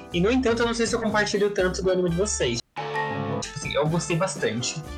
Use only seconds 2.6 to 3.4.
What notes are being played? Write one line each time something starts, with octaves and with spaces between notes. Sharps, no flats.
D2 A3 D5 F5 G#5 A#5
C4 A5 A#6
G#2 C#3 D5 F5 G#5
D#4 B4 E5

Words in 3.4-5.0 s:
Tipo assim, eu gostei bastante.